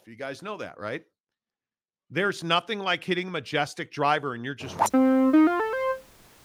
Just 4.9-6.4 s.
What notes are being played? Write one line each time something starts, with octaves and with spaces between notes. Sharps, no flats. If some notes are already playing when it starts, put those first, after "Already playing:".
C4
D#4
F4
A4
C5